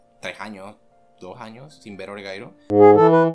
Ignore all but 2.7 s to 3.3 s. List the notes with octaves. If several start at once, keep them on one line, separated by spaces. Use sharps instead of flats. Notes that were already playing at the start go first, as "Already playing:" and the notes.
Already playing: G#2
G#4
E3 A4
B4